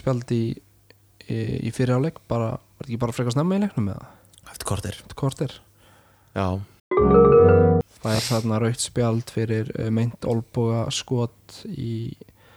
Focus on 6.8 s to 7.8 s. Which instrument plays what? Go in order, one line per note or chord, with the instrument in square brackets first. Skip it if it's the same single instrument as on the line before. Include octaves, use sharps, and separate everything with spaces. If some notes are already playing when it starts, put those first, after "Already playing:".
[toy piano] F#4
[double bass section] C#2 C#3 F#3 [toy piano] G#4
[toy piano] G#4
A#4
G#4
[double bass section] F#2 E3 B3 [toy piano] A#4
[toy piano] B4